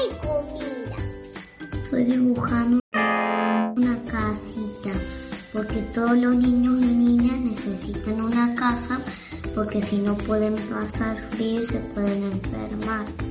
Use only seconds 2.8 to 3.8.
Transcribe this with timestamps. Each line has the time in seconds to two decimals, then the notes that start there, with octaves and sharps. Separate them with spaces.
2.94 F2 A3 G#4 D5 D#5